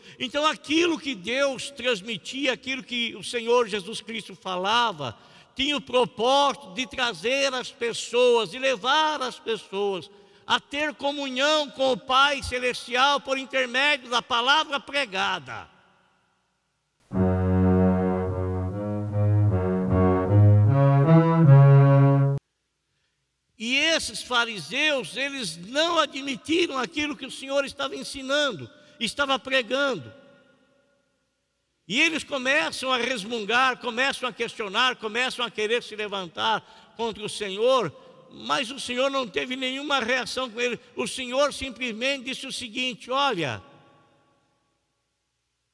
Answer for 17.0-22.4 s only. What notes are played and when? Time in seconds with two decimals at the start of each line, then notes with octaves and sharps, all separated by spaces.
17.15 F#2
18.32 F#2
18.72 G#2
19.10 G#2
19.50 F#2
19.89 F#2
20.27 G#2
20.67 C#3
21.06 E3
21.45 C#3